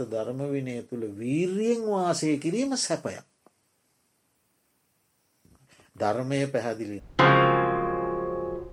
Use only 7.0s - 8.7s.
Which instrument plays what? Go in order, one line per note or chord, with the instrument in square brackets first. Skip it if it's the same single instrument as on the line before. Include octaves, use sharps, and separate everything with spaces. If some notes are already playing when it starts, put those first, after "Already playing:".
[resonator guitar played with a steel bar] C#3 F3 F#3 G#3 A#3 C4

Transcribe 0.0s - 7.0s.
ධර්මවිනය තුළ වීර්යෙන් වාසය කිරීම සැපයක්. ධර්මය පැහැදිලි